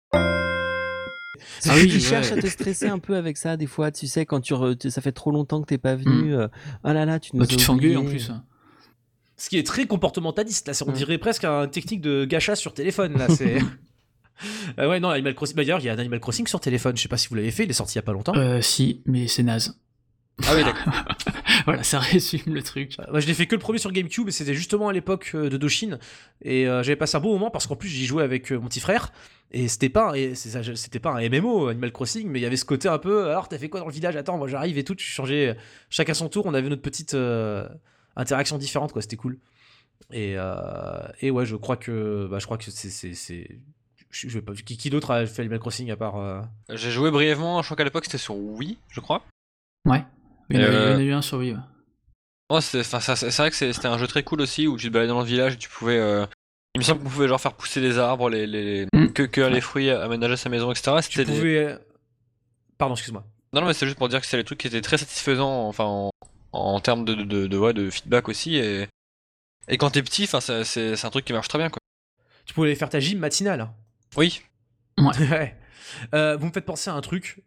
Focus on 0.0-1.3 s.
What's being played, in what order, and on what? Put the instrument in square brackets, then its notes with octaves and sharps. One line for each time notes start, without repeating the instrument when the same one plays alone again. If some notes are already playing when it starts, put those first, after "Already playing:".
[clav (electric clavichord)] F2 E4 [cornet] C5 [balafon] D5 [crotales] F6 C7